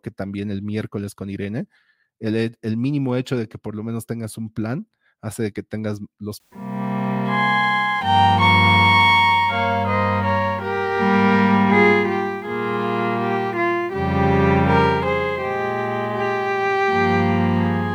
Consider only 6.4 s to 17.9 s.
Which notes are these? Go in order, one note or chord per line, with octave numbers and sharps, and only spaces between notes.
C3 G3 A#3
G#5 C6
G2 F3 A#3 G5 A#5
A#5 C#6
G2 G3 A#3 C#5 F5
C5 D#5
A#4 C#5
G4 A#4
G#2 G3 A#3
F4 G#4
G4
A#2 G3 A#3 F4 G#4
G4
F4
F2 C#3 G3 G4
G4 A#4
G#4 C5
A#2 G#3 G4
G4
G2 F3 A#3
F4 G#4